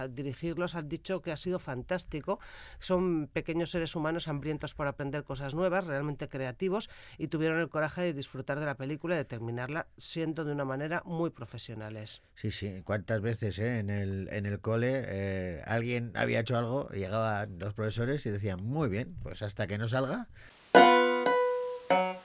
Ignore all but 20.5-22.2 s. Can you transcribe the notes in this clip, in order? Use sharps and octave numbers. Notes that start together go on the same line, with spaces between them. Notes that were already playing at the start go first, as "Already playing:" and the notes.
B3 F4 B4
B4
F#3